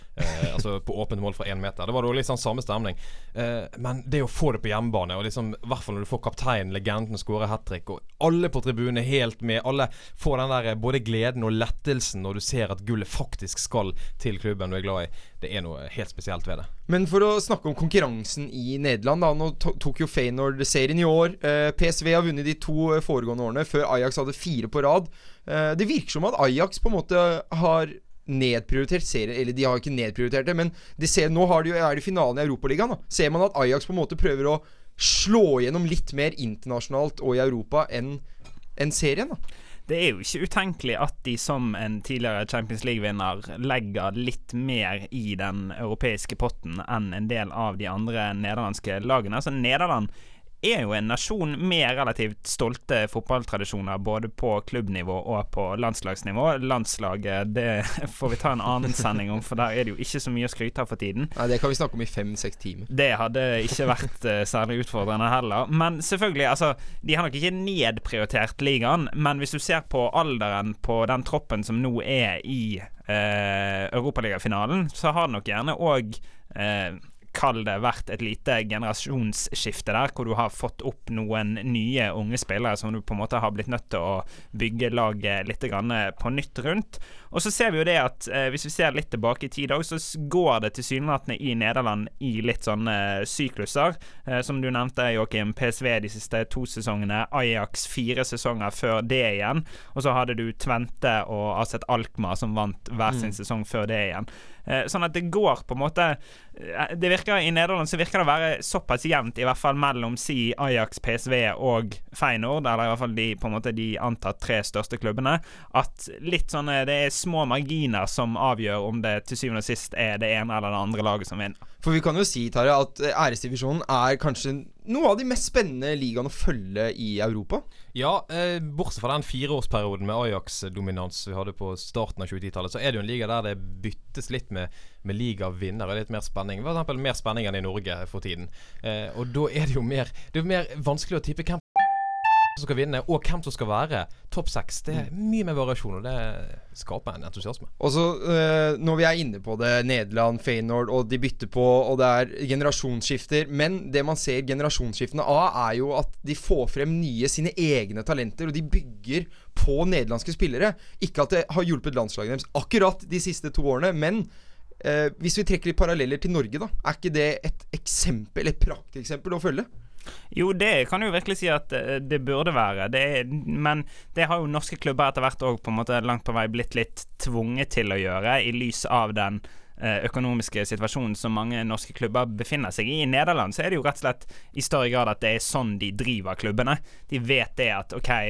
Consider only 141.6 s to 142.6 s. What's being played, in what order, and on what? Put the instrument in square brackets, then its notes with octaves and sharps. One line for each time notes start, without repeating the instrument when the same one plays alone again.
[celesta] G5 A6
[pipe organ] A5